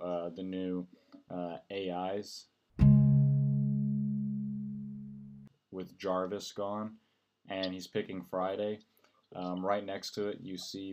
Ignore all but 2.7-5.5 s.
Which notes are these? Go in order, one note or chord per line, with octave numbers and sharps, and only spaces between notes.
C#3 G#3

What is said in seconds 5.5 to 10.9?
with Jarvis gone, and he's picking Friday. Um, right next to it, you see